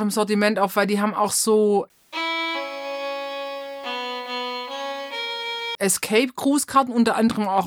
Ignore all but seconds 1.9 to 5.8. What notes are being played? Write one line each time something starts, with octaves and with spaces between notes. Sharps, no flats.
E4
C#4
B3
B3
C#4
A#4